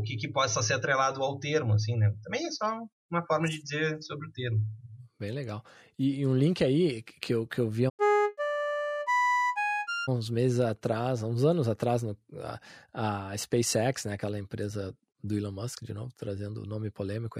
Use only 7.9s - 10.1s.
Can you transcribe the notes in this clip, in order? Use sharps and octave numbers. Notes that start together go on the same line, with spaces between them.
G#4
D5
B5
G#5
F6